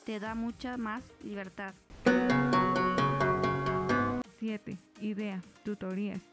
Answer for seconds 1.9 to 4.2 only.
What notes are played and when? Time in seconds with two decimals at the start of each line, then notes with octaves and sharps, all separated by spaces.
2.06 F#3 B3
2.30 C#3
2.53 F#3
2.76 F#3
2.98 C#3
3.20 F#2
3.43 C#3
3.66 F#2
3.89 G#2 B3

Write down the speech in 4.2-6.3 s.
7. Idea. Tutorías.